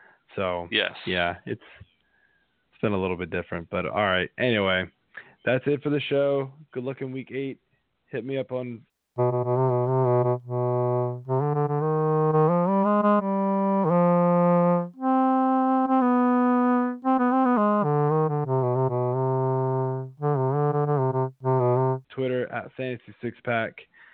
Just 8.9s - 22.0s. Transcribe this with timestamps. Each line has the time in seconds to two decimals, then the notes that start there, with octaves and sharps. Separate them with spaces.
9.18 B2
9.31 B2
9.44 B2
9.58 C3
9.70 B2
9.88 C3
10.06 B2
10.24 B2
10.43 B2
11.28 C3
11.42 D3
11.54 D3
11.68 D3
11.81 D#3
12.33 D#3
12.50 F3
12.69 G3
12.86 G#3
13.03 G#3
13.21 G3
13.85 D#3
13.91 F3
14.96 C4
15.88 C4
16.01 B3
17.05 C4
17.19 B3
17.32 C4
17.45 B3
17.57 G#3
17.84 D3
18.11 D#3
18.29 D3
18.46 C3
18.63 B2
18.76 C3
18.89 B2
19.15 C3
20.20 D3
20.38 C3
20.55 D3
20.72 D3
20.86 D3
20.99 C3
21.12 C3
21.43 C3
21.60 B2
21.77 C3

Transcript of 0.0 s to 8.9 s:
So Yes. yeah, it's it's been a little bit different, but all right. Anyway, that's it for the show. Good luck in week eight. Hit me up on